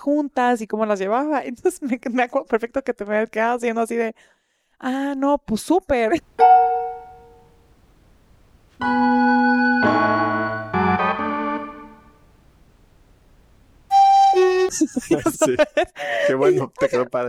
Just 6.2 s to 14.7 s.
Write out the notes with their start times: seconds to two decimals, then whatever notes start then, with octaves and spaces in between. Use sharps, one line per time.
6.39 A#4 F#5 A5
8.81 B3 G#5 B5 F#6
9.82 A2 D#4 C#6
10.74 F#2 F#3 G#3 A5 D6
10.99 A4 C#5 D#5 G5 B5
11.19 A3 D4
13.91 G5
14.35 F#4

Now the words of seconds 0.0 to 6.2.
juntas y cómo las llevaba. Entonces me, me acuerdo perfecto que te me quedas haciendo así de, ah, no, pues súper.